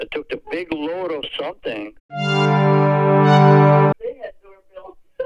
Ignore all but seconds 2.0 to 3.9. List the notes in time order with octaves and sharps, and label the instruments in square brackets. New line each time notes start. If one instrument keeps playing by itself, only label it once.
[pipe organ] D3 G3 F5
F#5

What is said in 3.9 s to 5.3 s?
They had doorbells.